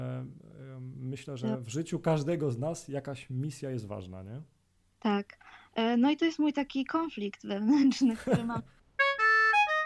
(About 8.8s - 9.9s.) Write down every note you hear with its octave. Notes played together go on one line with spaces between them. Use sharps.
C#5
A4
G#5
D#5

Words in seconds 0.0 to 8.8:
myślę, że w życiu każdego z nas jakaś misja jest ważna, nie? Tak. No i to jest mój taki konflikt wewnętrzny, który mam